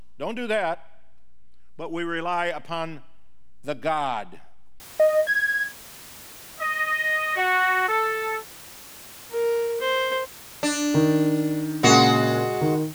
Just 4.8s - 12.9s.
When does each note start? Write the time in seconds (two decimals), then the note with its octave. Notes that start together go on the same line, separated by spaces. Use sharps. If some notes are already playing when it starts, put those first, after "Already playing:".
5.00 D#5
5.27 G#6
6.61 D#5
7.36 F#4
7.89 A4
9.31 A#4
9.81 C5
10.63 D4
10.94 D#3
11.83 A#2 C#3 G#3 F#4
12.61 D#3